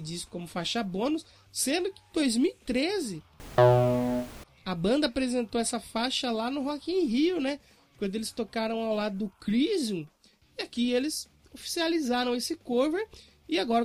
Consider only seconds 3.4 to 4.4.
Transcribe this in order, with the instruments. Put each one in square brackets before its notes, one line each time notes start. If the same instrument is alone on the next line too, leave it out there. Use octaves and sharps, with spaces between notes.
[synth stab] B2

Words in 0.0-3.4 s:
disco como faixa bônus, sendo que em 2013